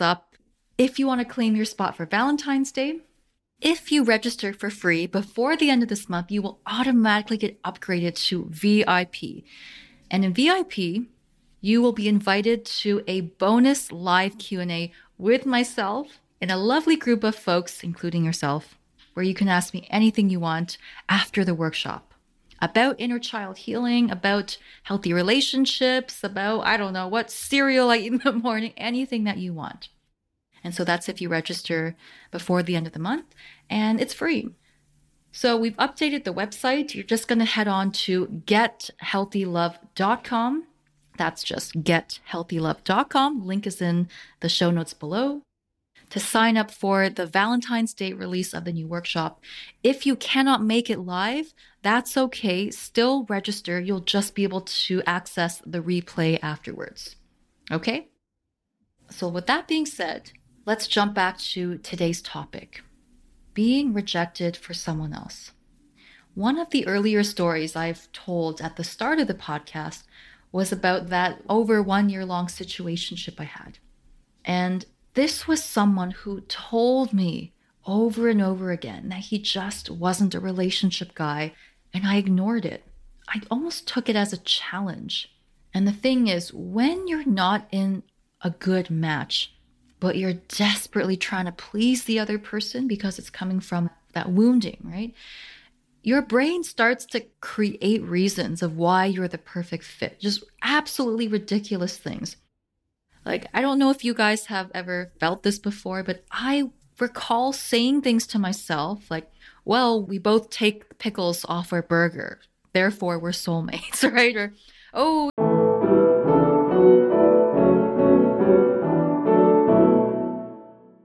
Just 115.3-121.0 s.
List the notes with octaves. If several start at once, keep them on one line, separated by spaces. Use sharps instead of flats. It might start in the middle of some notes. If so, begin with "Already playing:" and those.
A2 E3 A3
B2 G3 B3 E4
C#3 E3 B3 D4 A4
F#3 B3 F#4
A3 E4 B4 D5
C#3 F#3 A3 C#4
B2 F#3 A3 C#4
G3 B3 F#4 C#5
E3 B3 D4
F#3 A3 D4 A4
B2 F#3 A3 E4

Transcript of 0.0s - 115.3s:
up if you want to claim your spot for Valentine's Day. If you register for free before the end of this month, you will automatically get upgraded to VIP. And in VIP, you will be invited to a bonus live Q&A with myself and a lovely group of folks, including yourself where you can ask me anything you want after the workshop about inner child healing, about healthy relationships, about, I don't know, what cereal I eat in the morning, anything that you want. And so that's if you register before the end of the month, and it's free. So we've updated the website. You're just going to head on to gethealthylove.com. That's just gethealthylove.com. Link is in the show notes below to sign up for the Valentine's Day release of the new workshop. If you cannot make it live, that's okay. Still register. You'll just be able to access the replay afterwards. Okay? So, with that being said, let's jump back to today's topic being rejected for someone else. One of the earlier stories I've told at the start of the podcast was about that over one year long situationship I had. And this was someone who told me over and over again that he just wasn't a relationship guy, and I ignored it. I almost took it as a challenge. And the thing is, when you're not in a good match, but you're desperately trying to please the other person because it's coming from that wounding, right? Your brain starts to create reasons of why you're the perfect fit. Just absolutely ridiculous things. Like, I don't know if you guys have ever felt this before, but I recall saying things to myself like, well, we both take pickles off our burger, therefore we're soulmates, right? Or, oh,